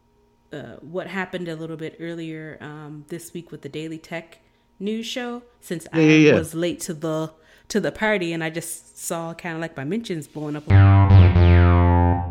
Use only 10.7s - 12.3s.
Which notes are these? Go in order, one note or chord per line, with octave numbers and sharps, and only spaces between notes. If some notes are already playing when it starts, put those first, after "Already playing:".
Already playing: G2
G2
F2
F2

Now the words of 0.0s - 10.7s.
uh, what happened a little bit earlier um, this week with the Daily Tech news show since yeah, I yeah, yeah. was late to the to the party and I just saw kind of like my mentions blowing up a